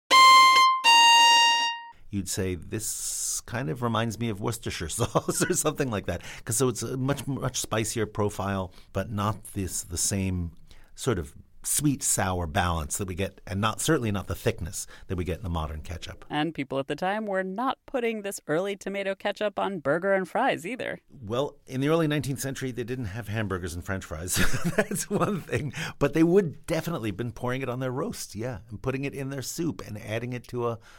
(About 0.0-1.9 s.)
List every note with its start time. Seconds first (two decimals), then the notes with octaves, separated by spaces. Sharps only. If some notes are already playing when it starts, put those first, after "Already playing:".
0.10 C6
0.85 A#5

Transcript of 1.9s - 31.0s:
you'd say this kind of reminds me of Worcestershire sauce or something like that. Because so it's a much much spicier profile, but not this the same sort of sweet sour balance that we get, and not certainly not the thickness that we get in the modern ketchup. And people at the time were not putting this early tomato ketchup on burger and fries either. Well, in the early 19th century, they didn't have hamburgers and French fries. That's one thing, but they would definitely been pouring it on their roast, yeah, and putting it in their soup and adding it to a